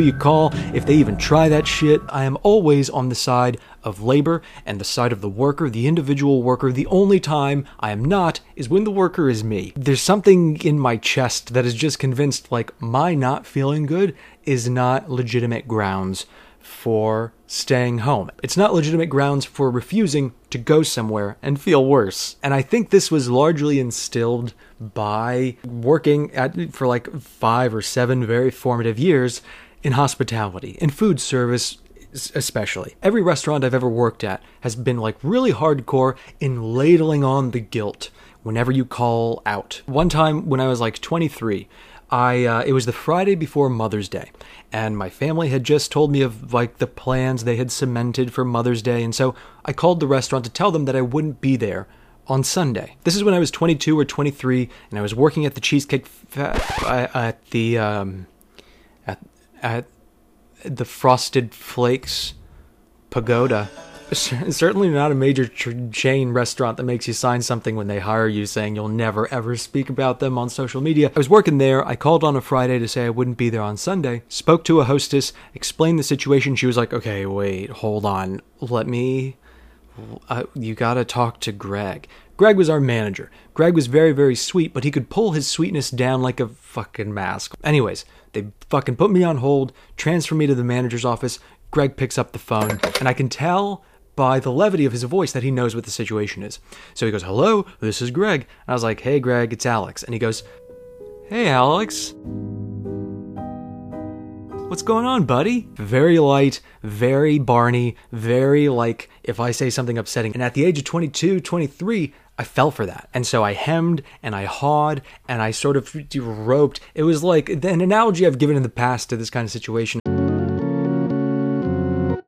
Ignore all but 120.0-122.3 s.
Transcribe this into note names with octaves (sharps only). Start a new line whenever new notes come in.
F#2 C#3 A3 F#4
C#4
D#4
F4
F#4
C#3 F3 A#3 C#4 A4
F#4
C#3 A3 C#4 F#4
F2 C#3 F#3 C4
A#4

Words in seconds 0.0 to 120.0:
you call if they even try that shit. I am always on the side of labor and the side of the worker, the individual worker. The only time I am not is when the worker is me. There's something in my chest that is just convinced like my not feeling good is not legitimate grounds for staying home. It's not legitimate grounds for refusing to go somewhere and feel worse. And I think this was largely instilled by working at for like 5 or 7 very formative years in hospitality, in food service especially. Every restaurant I've ever worked at has been like really hardcore in ladling on the guilt whenever you call out. One time when I was like 23, I uh, it was the Friday before Mother's Day, and my family had just told me of like the plans they had cemented for Mother's Day, and so I called the restaurant to tell them that I wouldn't be there on Sunday. This is when I was 22 or 23, and I was working at the Cheesecake Fa- uh, at the um, at at the Frosted Flakes Pagoda. Certainly not a major tr- chain restaurant that makes you sign something when they hire you saying you'll never ever speak about them on social media. I was working there. I called on a Friday to say I wouldn't be there on Sunday. Spoke to a hostess, explained the situation. She was like, okay, wait, hold on. Let me. Uh, you gotta talk to Greg. Greg was our manager. Greg was very, very sweet, but he could pull his sweetness down like a fucking mask. Anyways, they fucking put me on hold, transfer me to the manager's office. Greg picks up the phone, and I can tell by the levity of his voice that he knows what the situation is. So he goes, Hello, this is Greg. And I was like, Hey, Greg, it's Alex. And he goes, Hey, Alex. What's going on, buddy? Very light, very Barney, very like if I say something upsetting. And at the age of 22, 23, I fell for that. And so I hemmed and I hawed and I sort of roped. It was like an analogy I've given in the past to this kind of situation